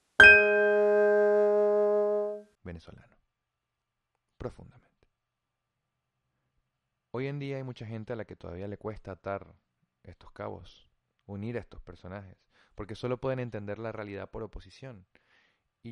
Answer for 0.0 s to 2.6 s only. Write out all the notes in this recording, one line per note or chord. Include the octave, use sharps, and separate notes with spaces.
G#3 G6 D#7